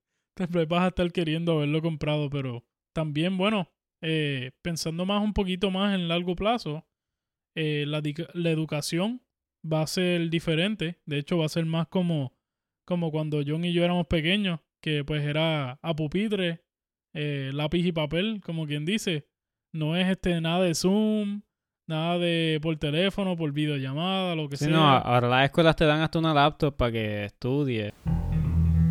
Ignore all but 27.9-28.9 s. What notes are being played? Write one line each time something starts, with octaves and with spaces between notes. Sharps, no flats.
E1 E3
D#3
E2 B2
E3
D#3
E3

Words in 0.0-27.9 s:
vez vas a estar queriendo haberlo comprado, pero también, bueno, eh, pensando más un poquito más en largo plazo, eh, la, la educación va a ser diferente. De hecho, va a ser más como, como cuando John y yo éramos pequeños, que pues era a pupitre, eh, lápiz y papel, como quien dice. No es este nada de Zoom, nada de por teléfono, por videollamada, lo que Sí, sea. no, ahora las escuelas te dan hasta una laptop para que estudies.